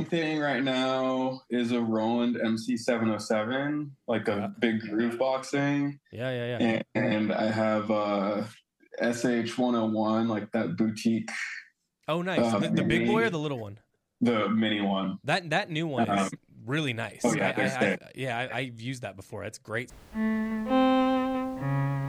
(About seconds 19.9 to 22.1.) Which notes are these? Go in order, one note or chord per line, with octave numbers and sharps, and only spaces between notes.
A3
C4
C#3